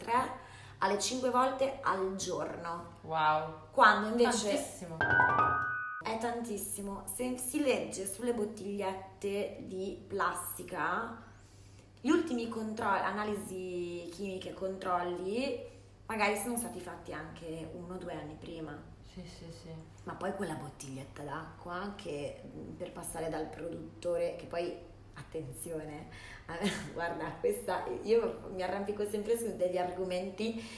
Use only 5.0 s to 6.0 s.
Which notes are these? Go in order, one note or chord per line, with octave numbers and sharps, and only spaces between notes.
G6
F#6
B5
D6
D#6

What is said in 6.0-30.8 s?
è tantissimo, se si legge sulle bottigliette di plastica, gli ultimi controlli, analisi chimiche e controlli, magari sono stati fatti anche uno o due anni prima. Sì, sì, sì. Ma poi quella bottiglietta d'acqua che per passare dal produttore, che poi attenzione, guarda, questa io mi arrampico sempre su degli argomenti